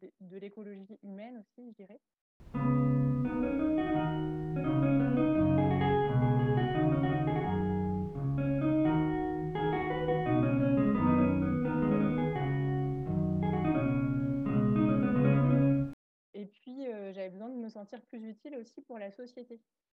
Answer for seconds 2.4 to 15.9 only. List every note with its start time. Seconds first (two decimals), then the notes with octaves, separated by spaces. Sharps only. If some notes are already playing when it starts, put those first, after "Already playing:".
2.54 C#2 C#3 B3
3.25 D#2 D#3 B3
3.43 C#4
3.59 D#4
3.78 F#4
3.87 D#4
3.94 D#2 D#3 F#4
4.56 C#4
4.64 C#2 C#3 D#4
4.83 C#4
5.00 B3
5.17 D#4
5.35 F#2 C#3 D#4
5.58 G#4
5.71 F#4
5.81 G#4
6.04 C#2
6.09 B2
6.22 G#4
6.39 G#4
6.57 F#4
6.74 D#2 C#3 D#4
6.92 C#4
7.03 F#4
7.09 D#4
7.27 G#4
7.36 F#4
7.44 F#2 D#3 G#4
8.15 C#2 C#3
8.38 C#4
8.61 D#4
8.85 D#2 D#3 F#4
9.55 D#2 D#3 G#4
9.73 F#4
9.90 B4
10.08 F#4
10.26 C#2 B2 D#4
10.43 C#4
10.60 C#4
10.77 G#3
10.95 F#2 D#3 B3
11.07 D#4
11.18 C#4
11.42 B3
11.65 D#2 D#3 B3
11.82 G#3
11.91 C#4
12.00 B3
12.18 G#4
12.35 C#2 C#3 F#4
13.06 F#2 D#3
13.43 G#4
13.53 F#4
13.65 D#4
13.75 C#2 B2 C#4
14.45 C#2 B2 G#3
14.76 D#4
14.89 C#4
15.03 B3
15.15 C#2 C#3 G#3
15.25 C#4
15.33 B3
15.45 D#4
15.50 C#4